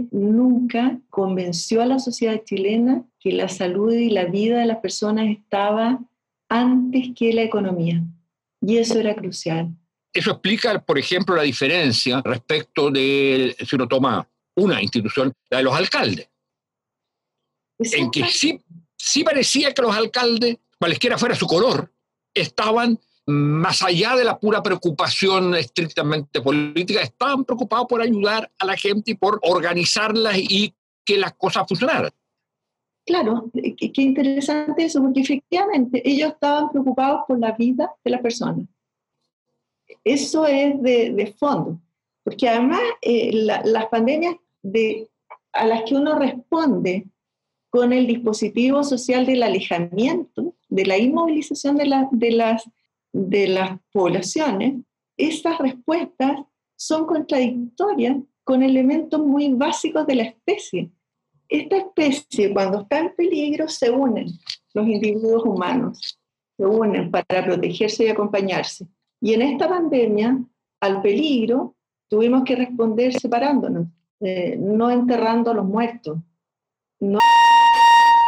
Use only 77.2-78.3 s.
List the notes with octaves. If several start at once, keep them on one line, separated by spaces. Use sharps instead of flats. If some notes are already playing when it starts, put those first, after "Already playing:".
Already playing: A#5
A#5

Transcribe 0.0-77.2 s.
nunca convenció a la sociedad chilena que la salud y la vida de las personas estaba antes que la economía. Y eso era crucial. Eso explica, por ejemplo, la diferencia respecto de, si uno toma una institución, la de los alcaldes en que sí, sí parecía que los alcaldes, cualesquiera fuera su color, estaban más allá de la pura preocupación estrictamente política, estaban preocupados por ayudar a la gente y por organizarlas y que las cosas funcionaran. Claro, qué interesante eso, porque efectivamente ellos estaban preocupados por la vida de la persona. Eso es de, fondo, porque además eh, las pandemias de, a las que uno responde con el dispositivo social del alejamiento, de la inmovilización de, de, las, de las poblaciones, estas respuestas son contradictorias con elementos muy básicos de la especie. Esta especie, cuando está en peligro, se unen los individuos humanos, se unen para protegerse y acompañarse. Y en esta pandemia, al peligro, tuvimos que responder separándonos, eh, no enterrando a los muertos, no